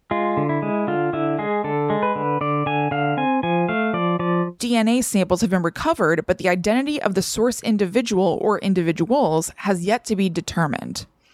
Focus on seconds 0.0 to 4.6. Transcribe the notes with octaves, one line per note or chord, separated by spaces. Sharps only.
G#3 F4
D3
E4
G#3
D3 F4
D3 E4
G#3 G#4
D3 A4
G#3
B4
D3
D3 D5
D3 G#5
D3 F5
C4 G#5
F3 G#5
A3 F5
F3 D5
F3 D5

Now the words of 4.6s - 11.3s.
DNA samples have been recovered, but the identity of the source individual or individuals has yet to be determined.